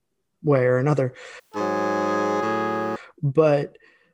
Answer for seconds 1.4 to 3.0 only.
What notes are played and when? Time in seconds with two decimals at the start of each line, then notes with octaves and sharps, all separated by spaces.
1.54 G#2 F#3 G#4
2.42 A2 F#3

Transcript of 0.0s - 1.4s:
way or another